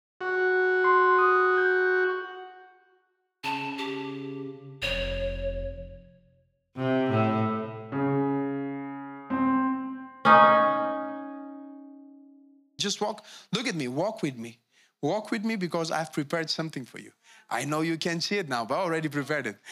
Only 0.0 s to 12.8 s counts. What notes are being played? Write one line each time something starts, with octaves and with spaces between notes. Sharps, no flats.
F#4
C6
D#6
G6
C#3 A5
G4
F1 C#5
C3
A2
C#3
C4
C#4 D#4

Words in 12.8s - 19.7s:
Just walk. Look at me. Walk with me. Walk with me because I've prepared something for you. I know you can't see it now, but I already prepared it.